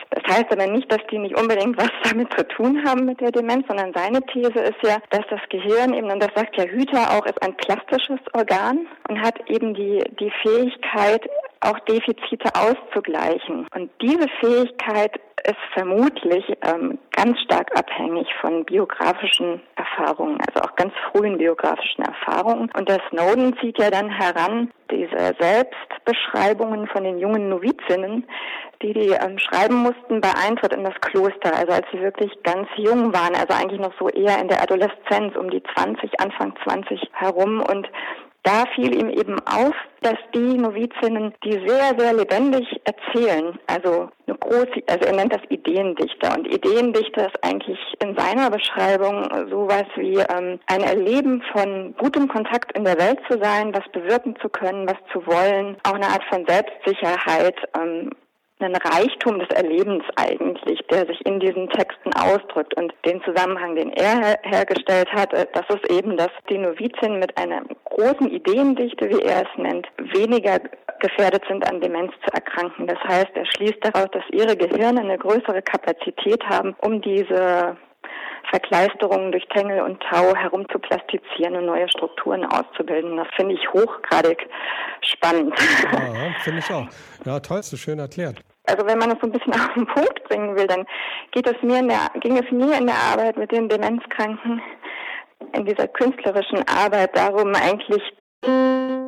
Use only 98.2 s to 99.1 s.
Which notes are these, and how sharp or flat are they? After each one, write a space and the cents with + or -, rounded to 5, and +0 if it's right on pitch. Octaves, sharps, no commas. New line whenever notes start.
C4 -10